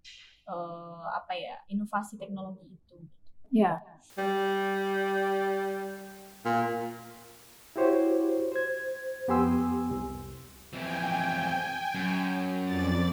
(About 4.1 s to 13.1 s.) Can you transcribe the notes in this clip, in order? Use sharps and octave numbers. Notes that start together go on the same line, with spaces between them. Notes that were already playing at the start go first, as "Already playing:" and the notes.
G3
A#2
E4 F#4 G4 C5 C#5
C5 G#6
F2 B3 G4 G#5 C6 E6
C2
F2 E3 G5 G#5
F#2
F2 D5 A6